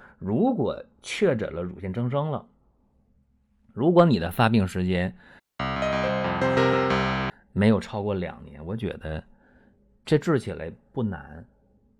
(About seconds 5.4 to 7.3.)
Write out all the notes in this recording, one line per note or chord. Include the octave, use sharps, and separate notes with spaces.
C2
C2
D#5
C2
C5
C2
F2
C3 C5
C3 A#4
C3
C2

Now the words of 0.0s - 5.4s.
如果确诊了乳腺增生了，如果你的发病时间